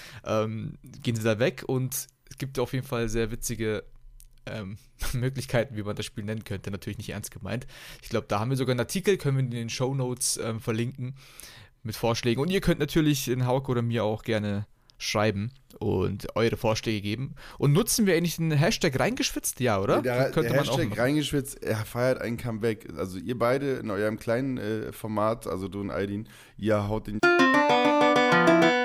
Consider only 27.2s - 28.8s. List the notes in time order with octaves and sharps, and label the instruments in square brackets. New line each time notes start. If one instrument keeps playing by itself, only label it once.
[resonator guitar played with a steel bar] F4
C4
D4
B3
D4
B3
B3
F3
E4
B3